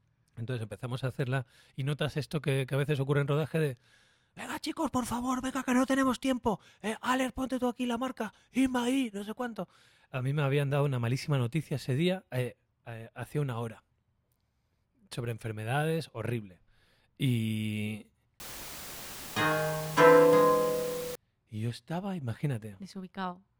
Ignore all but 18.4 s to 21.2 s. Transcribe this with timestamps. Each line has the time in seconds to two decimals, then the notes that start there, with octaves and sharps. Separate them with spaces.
19.36 D#3 F#4 G#4 D#5
19.97 D3 E3 C4 E4 F4
20.33 G#3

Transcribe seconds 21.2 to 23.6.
y yo estaba, imagínate, Desubicado.